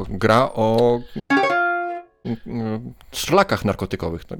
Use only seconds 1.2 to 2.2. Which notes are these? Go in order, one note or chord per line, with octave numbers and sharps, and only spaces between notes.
C#4
G4
C#5
F4